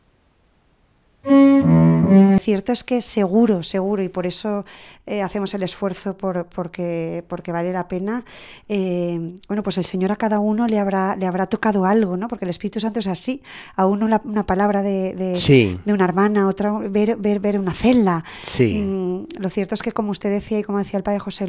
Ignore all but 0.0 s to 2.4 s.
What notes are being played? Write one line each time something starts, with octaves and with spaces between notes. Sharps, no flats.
C#4
E2
G3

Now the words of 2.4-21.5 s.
cierto es que seguro, seguro, y por eso eh, hacemos el esfuerzo por, porque, porque vale la pena. bueno, pues el Señor a cada uno le habrá, le habrá tocado algo, ¿no? Porque el Espíritu Santo es así. A uno una palabra de, de, de una hermana, otra ver, ver, ver una celda. Sí. Mm, lo cierto es que, como usted decía y como decía el padre José